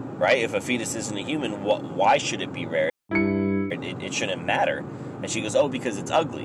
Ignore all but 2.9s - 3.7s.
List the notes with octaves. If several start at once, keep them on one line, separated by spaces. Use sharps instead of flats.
G2 E4 C#7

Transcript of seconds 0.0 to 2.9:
Right? If a fetus isn't a human, what, why should it be rare?